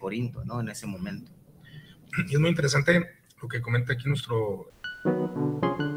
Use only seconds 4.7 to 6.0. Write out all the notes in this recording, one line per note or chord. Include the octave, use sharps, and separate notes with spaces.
F#6
D#3 F#3 B3
B2 D3
C2 F3 C#4 G#4 C6
D3 F#6